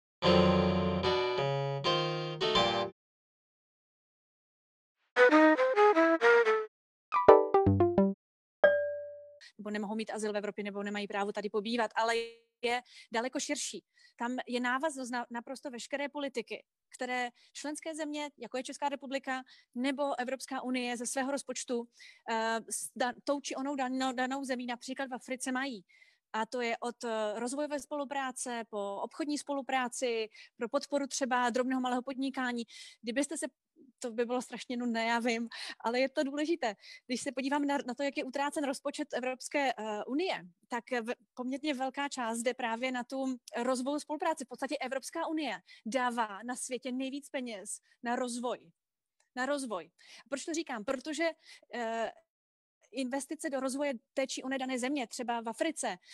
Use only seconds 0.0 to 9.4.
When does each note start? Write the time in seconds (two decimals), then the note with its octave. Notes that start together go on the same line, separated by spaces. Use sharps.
0.22 F2 D3 D#3 F#3 C4 F4
1.03 B2 D4 F#4
1.38 C#3
1.84 D#3 F4 C5
2.41 A3 D#4 F#4
2.55 G2 A#2 G4 A5 C6
5.18 B4
5.31 D#4
5.57 C5
5.75 G#4
5.95 E4
6.21 A#4
6.45 A4
7.12 B5 D6 D#6
7.28 D#4 G4 A4 B4 D5 B5
7.54 G4
7.66 G2
7.80 F4
7.98 G3
8.64 D5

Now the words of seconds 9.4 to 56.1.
nebo nemohou mít azyl v Evropě nebo nemají právo tady pobývat, ale je daleko širší. Tam je návaznost na naprosto veškeré politiky, které členské země, jako je Česká republika nebo Evropská unie ze svého rozpočtu uh, s da, tou či onou danou, danou zemí například v Africe mají. A to je od eh, rozvojové spolupráce po obchodní spolupráci, pro podporu třeba drobného malého podnikání. Kdybyste se to by bylo strašně nudné, já vím, ale je to důležité. Když se podívám na, na to, jak je utrácen rozpočet Evropské uh, unie, tak v, poměrně velká část jde právě na tu rozvoj spolupráci. V podstatě Evropská unie dává na světě nejvíc peněz na rozvoj. Na rozvoj. Proč to říkám? Protože uh, investice do rozvoje té či oné dané země, třeba v Africe,